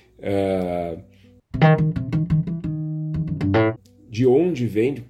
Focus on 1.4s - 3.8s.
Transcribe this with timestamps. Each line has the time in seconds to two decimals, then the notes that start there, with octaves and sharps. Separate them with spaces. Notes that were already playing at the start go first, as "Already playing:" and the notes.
1.54 C3
1.61 D#3
1.78 D#3
1.96 C3
2.12 D#3
2.30 D#3
2.47 E3
2.64 D#3
3.14 E2
3.27 F#2
3.41 G2
3.54 A2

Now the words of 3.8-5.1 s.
de onde vem,